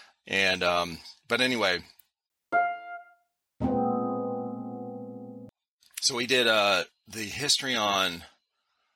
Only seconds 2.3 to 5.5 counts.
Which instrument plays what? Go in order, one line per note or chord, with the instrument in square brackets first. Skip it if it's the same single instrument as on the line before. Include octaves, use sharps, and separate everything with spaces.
[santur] F5
[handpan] A#2 G#3 B3 C4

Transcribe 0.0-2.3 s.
And um, but anyway,